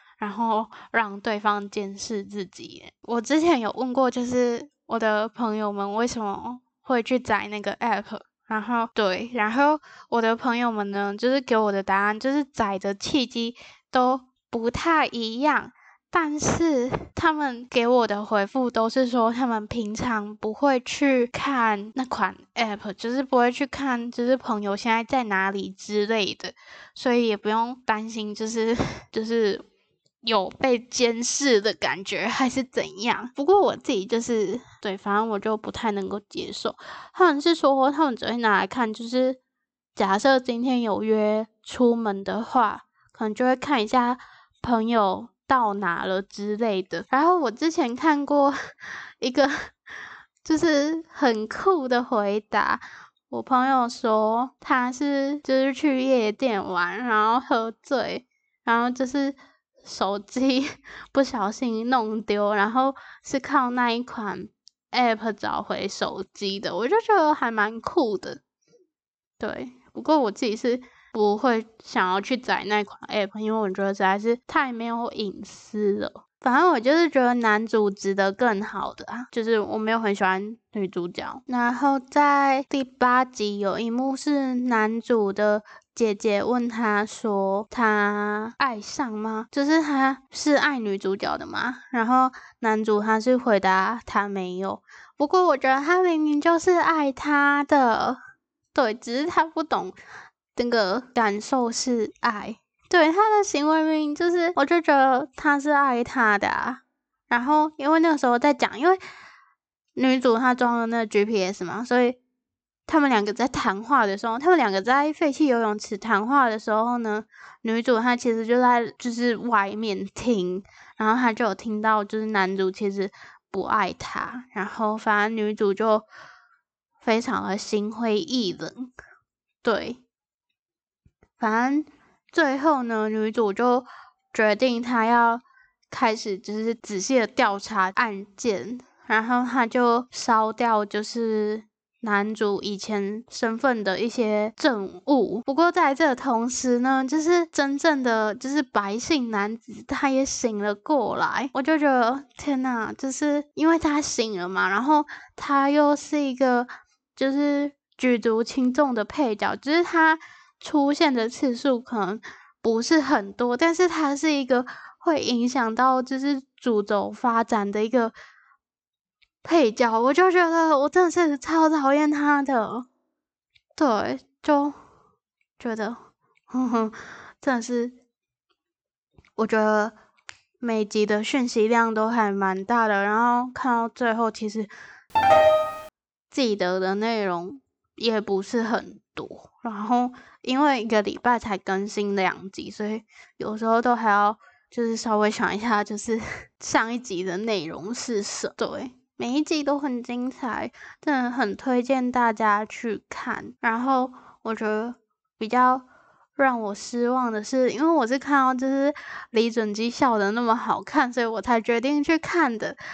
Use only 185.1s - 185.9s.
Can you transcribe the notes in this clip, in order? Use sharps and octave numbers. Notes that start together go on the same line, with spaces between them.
A5
G5
D#5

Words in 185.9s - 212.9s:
记得的内容也不是很多，然后因为一个礼拜才更新两集，所以有时候都还要就是稍微想一下，就是上一集的内容是什，对。每一集都很精彩，真的很推荐大家去看。然后我觉得比较让我失望的是，因为我是看到就是李准基笑的那么好看，所以我才决定去看的。